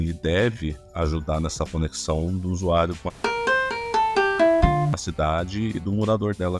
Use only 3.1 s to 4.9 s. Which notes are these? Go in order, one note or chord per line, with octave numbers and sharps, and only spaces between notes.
A#4
C5
A#4
A4
G4
E4
D3 F4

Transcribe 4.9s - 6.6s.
a cidade e do morador dela